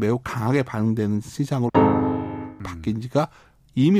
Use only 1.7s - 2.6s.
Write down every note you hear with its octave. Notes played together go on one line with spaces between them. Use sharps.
G#1 F2 C3 A4 A#5